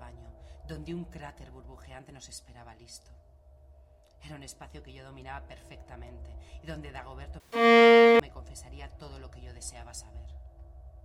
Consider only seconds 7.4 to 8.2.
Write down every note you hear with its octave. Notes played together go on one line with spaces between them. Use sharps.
A#3